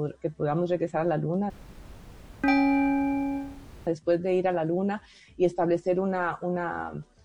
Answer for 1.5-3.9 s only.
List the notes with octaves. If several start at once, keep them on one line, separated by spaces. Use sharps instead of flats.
C#4 G5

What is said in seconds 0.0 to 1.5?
que podamos regresar a la Luna.